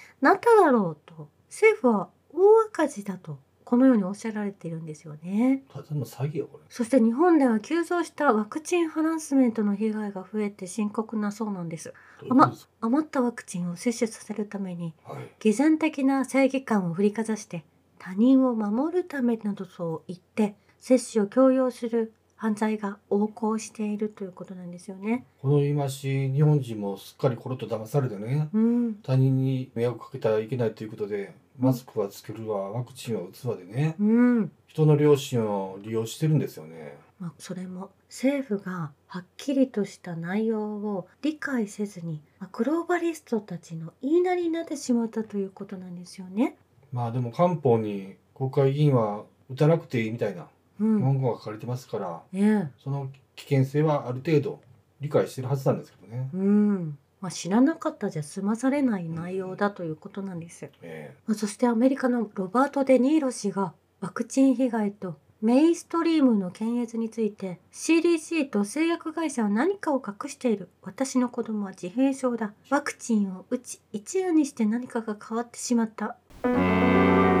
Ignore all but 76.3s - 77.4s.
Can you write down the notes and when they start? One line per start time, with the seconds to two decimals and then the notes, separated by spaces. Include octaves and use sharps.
76.44 B3
76.55 F#2 C#4
76.68 A3
76.82 B3
76.94 G4
77.08 A4
77.16 G4
77.24 F#4